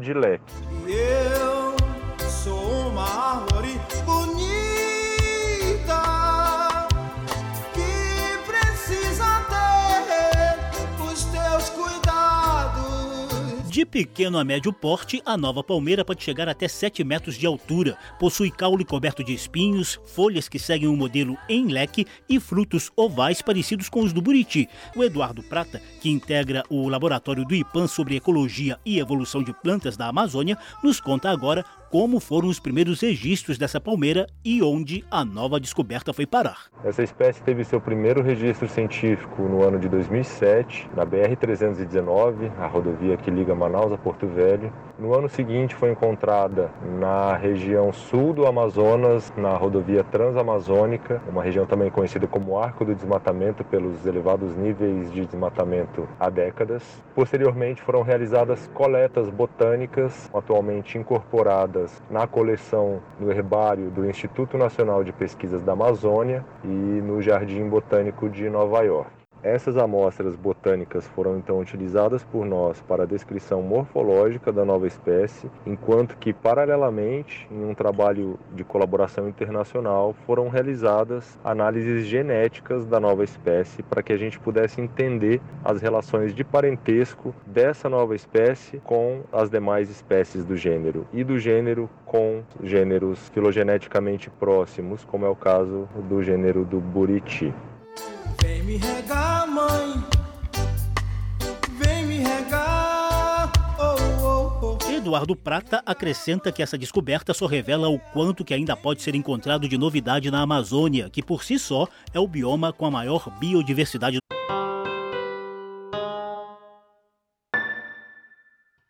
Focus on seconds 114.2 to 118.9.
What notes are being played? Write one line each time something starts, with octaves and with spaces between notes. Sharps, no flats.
C5
G3
C5
B4
G#3
A6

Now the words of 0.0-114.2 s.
de leque. Eu pequeno a médio porte, a nova palmeira pode chegar até 7 metros de altura. Possui caule coberto de espinhos, folhas que seguem um modelo em leque e frutos ovais parecidos com os do buriti. O Eduardo Prata, que integra o laboratório do IPAN sobre ecologia e evolução de plantas da Amazônia, nos conta agora como foram os primeiros registros dessa palmeira e onde a nova descoberta foi parar. Essa espécie teve seu primeiro registro científico no ano de 2007, na BR-319, a rodovia que liga Manaus a Porto Velho. No ano seguinte foi encontrada na região sul do Amazonas, na rodovia Transamazônica, uma região também conhecida como Arco do Desmatamento pelos elevados níveis de desmatamento há décadas. Posteriormente foram realizadas coletas botânicas, atualmente incorporadas na coleção no herbário do Instituto Nacional de Pesquisas da Amazônia e no Jardim Botânico de Nova York. Essas amostras botânicas foram então utilizadas por nós para a descrição morfológica da nova espécie, enquanto que, paralelamente, em um trabalho de colaboração internacional, foram realizadas análises genéticas da nova espécie para que a gente pudesse entender as relações de parentesco dessa nova espécie com as demais espécies do gênero e do gênero com gêneros filogeneticamente próximos, como é o caso do gênero do buriti. Vem me regar, mãe. Vem me regar. Oh, oh, oh. Eduardo Prata acrescenta que essa descoberta só revela o quanto que ainda pode ser encontrado de novidade na Amazônia, que por si só é o bioma com a maior biodiversidade